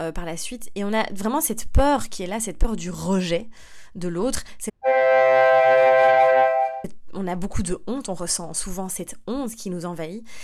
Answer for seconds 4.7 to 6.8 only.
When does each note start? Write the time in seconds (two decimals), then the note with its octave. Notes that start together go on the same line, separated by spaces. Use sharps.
4.84 C5 E5 G5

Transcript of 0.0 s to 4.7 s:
par la suite, et on a vraiment cette peur qui est là, cette peur du rejet de l'autre,